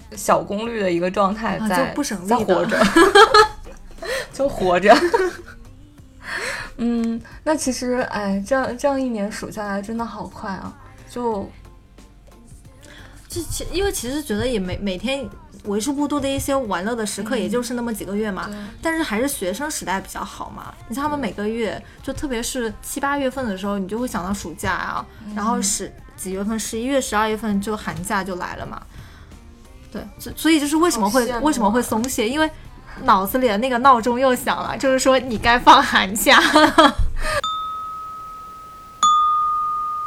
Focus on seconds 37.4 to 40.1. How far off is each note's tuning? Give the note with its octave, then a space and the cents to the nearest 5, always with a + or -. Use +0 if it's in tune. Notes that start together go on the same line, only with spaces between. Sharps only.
D#6 +40
D#6 -25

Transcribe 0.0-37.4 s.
小功率的一个状态在不省力活着，就活着。嗯，那其实，哎，这样这样一年数下来真的好快啊！就，就其因为其实觉得也没每天。为数不多的一些玩乐的时刻，也就是那么几个月嘛。但是还是学生时代比较好嘛。你像他们每个月，就特别是七八月份的时候，你就会想到暑假啊。然后十几月份，十一月、十二月份就寒假就来了嘛。对，所所以就是为什么会为什么会松懈？因为脑子里的那个闹钟又响了，就是说你该放寒假。